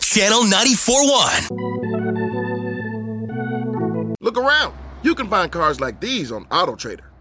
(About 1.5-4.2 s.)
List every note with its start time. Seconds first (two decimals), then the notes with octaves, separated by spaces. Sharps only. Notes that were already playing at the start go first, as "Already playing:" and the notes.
Already playing: A2 F#3 B3
1.58 B5
1.82 A2 F#3 A3 A5
1.93 E5
1.99 F#5
2.16 A5
2.31 A2 F#3 B3
2.80 A2 A3
3.29 B2 A3 F#5
3.73 A4
3.77 A2 E3 A3 F#4
3.94 B4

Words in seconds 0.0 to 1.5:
Channel 94.1.